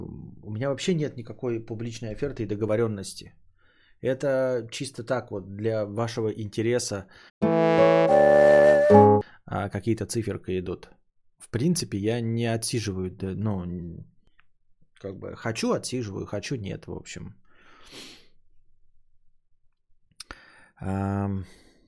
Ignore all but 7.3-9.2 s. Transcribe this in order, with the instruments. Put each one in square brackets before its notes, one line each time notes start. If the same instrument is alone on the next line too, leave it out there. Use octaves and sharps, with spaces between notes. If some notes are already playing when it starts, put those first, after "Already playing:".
[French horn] E3 [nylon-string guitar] A3
[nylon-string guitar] C#5
[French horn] D2 [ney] D5 [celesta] G5
[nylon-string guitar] G#2 C#4 [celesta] G#4 G#5